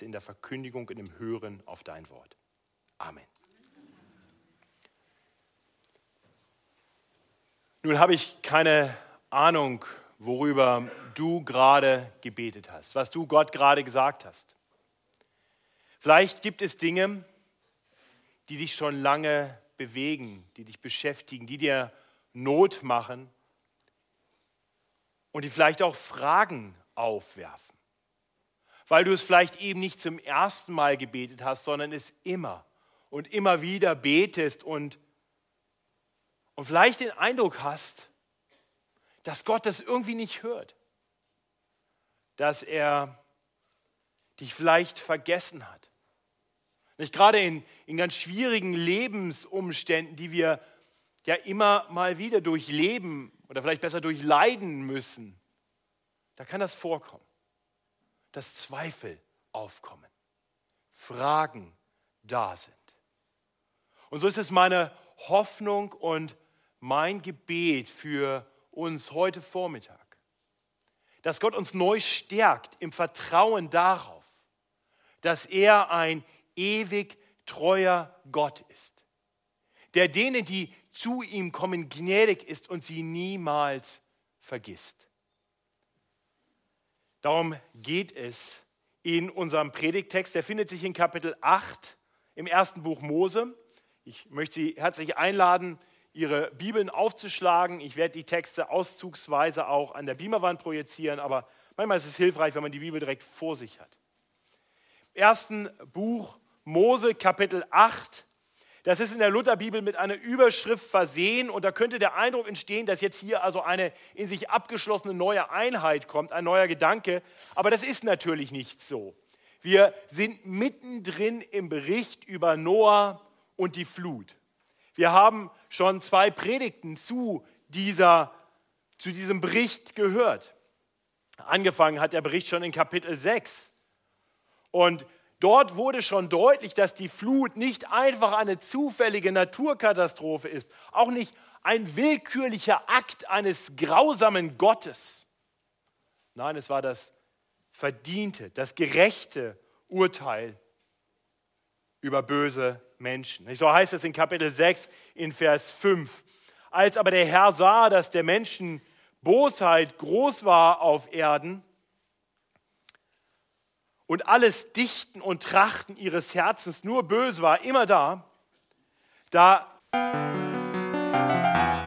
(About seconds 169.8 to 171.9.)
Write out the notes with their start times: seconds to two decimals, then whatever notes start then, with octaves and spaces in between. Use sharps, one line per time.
169.93 B3 F5 G5
170.13 D3
170.34 F#3
170.54 B3
170.74 F#3
170.94 D4
171.14 C3 F5 G5
171.29 F3 E5 F#5
171.44 F5 G5
171.55 E2 F#5 G#5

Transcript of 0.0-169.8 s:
in der Verkündigung und im Hören auf dein Wort. Amen. Nun habe ich keine Ahnung, worüber du gerade gebetet hast, was du Gott gerade gesagt hast. Vielleicht gibt es Dinge, die dich schon lange bewegen, die dich beschäftigen, die dir Not machen und die vielleicht auch Fragen aufwerfen. Weil du es vielleicht eben nicht zum ersten Mal gebetet hast, sondern es immer und immer wieder betest und, und vielleicht den Eindruck hast, dass Gott das irgendwie nicht hört, dass er dich vielleicht vergessen hat. Nicht gerade in, in ganz schwierigen Lebensumständen, die wir ja immer mal wieder durchleben oder vielleicht besser durchleiden müssen, da kann das vorkommen, dass Zweifel aufkommen, Fragen da sind. Und so ist es meine Hoffnung und mein Gebet für uns heute Vormittag, dass Gott uns neu stärkt im Vertrauen darauf, dass er ein ewig treuer Gott ist, der denen, die zu ihm kommen, gnädig ist und sie niemals vergisst. Darum geht es in unserem Predigtext. Der findet sich in Kapitel 8 im ersten Buch Mose. Ich möchte Sie herzlich einladen, Ihre Bibeln aufzuschlagen. Ich werde die Texte auszugsweise auch an der Beamerwand projizieren, aber manchmal ist es hilfreich, wenn man die Bibel direkt vor sich hat. Im ersten Buch Mose, Kapitel 8, das ist in der Lutherbibel mit einer Überschrift versehen und da könnte der Eindruck entstehen, dass jetzt hier also eine in sich abgeschlossene neue Einheit kommt, ein neuer Gedanke. Aber das ist natürlich nicht so. Wir sind mittendrin im Bericht über Noah und die Flut. Wir haben schon zwei Predigten zu, dieser, zu diesem Bericht gehört. Angefangen hat der Bericht schon in Kapitel 6. Und Dort wurde schon deutlich, dass die Flut nicht einfach eine zufällige Naturkatastrophe ist, auch nicht ein willkürlicher Akt eines grausamen Gottes. Nein, es war das verdiente, das gerechte Urteil über böse Menschen. So heißt es in Kapitel 6 in Vers 5. Als aber der Herr sah, dass der Menschen Bosheit groß war auf Erden, und alles Dichten und Trachten ihres Herzens nur böse war, immer da, da